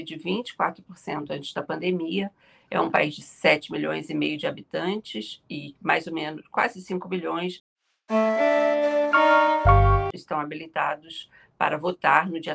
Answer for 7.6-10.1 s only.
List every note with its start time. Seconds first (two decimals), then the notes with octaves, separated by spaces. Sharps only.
8.10 A3 E5
8.39 D4
8.83 D5
9.13 D#4 C#6 F6
9.65 G1 G4 F5 C#6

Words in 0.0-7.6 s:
de 24% antes da pandemia. É um país de 7 milhões e meio de habitantes e mais ou menos quase 5 milhões